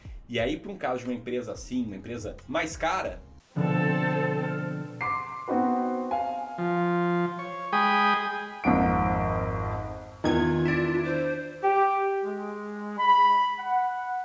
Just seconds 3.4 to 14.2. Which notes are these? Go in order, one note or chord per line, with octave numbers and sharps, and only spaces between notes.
B2 D3 F3 C4 A4
F6 D7
C6 D6 C7
B3 C4 D#4 F#4 B4
F5 G#5
F3
C#5
G#3 G#4 G5 B5 D#6
G#1 F2 G#2 D7
E2 D#3 F4 G#6
D4 E4
C5
G4
G#3
B5
F#5